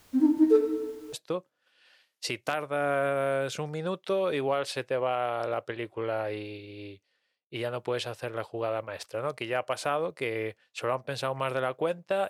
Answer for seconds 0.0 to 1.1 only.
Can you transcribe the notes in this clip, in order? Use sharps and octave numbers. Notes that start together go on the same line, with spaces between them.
C4
D#4
D4
D#4
A4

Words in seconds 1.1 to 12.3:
esto, si tardas un minuto, igual se te va la película y, ya no puedes hacer la jugada maestra, ¿no? Que ya ha pasado, que se lo han pensado más de la cuenta